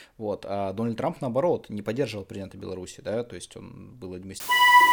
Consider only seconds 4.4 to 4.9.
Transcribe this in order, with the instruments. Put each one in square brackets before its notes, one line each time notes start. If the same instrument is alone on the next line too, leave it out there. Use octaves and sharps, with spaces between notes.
[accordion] B5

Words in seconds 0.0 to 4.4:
Вот. А Дональд Трамп, наоборот, не поддерживал президента Беларуси, да, то есть он был одним из